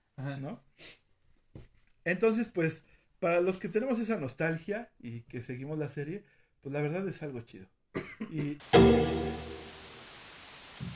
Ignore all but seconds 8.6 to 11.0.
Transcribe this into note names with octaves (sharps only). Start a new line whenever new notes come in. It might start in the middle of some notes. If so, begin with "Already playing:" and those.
D#2 E4 A#4 G#5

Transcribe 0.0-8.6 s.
Ajá. ¿no? Entonces, pues, para los que tenemos esa nostalgia y que seguimos la serie, pues la verdad es algo chido. Y,